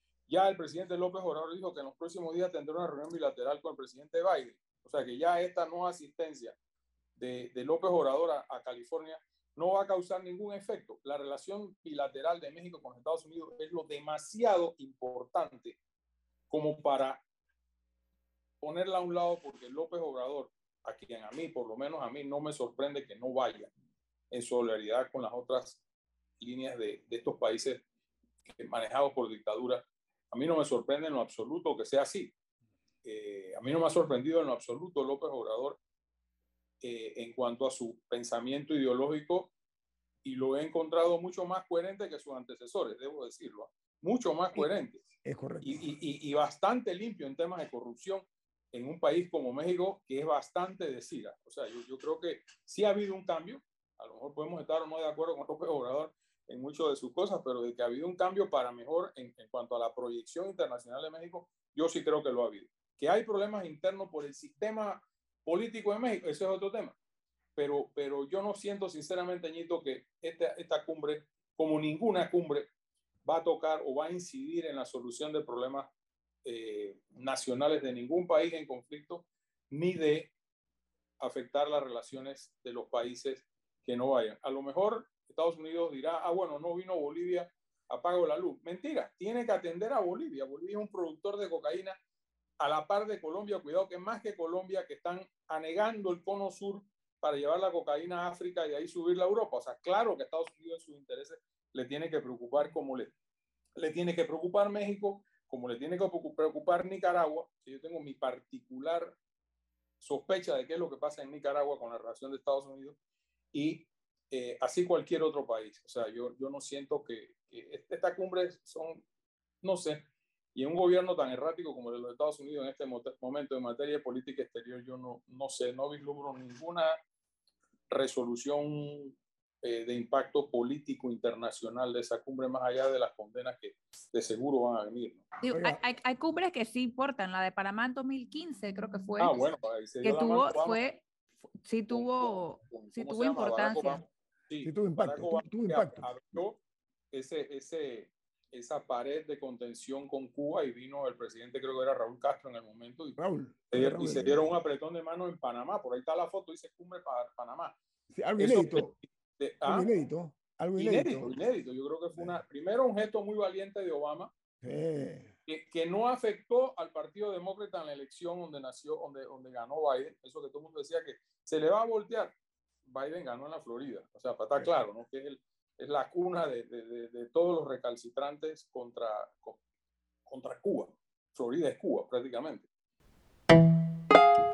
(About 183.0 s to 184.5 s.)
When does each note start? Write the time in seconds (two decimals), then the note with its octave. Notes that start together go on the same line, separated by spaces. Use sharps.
183.50 E3
184.11 G#4 F5